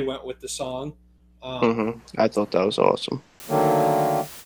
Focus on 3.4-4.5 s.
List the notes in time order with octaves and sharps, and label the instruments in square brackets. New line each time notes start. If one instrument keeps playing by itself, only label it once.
[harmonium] D3 D#3 F#3 A3 A#3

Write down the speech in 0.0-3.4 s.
went with the song. Um, hmm I thought that was awesome.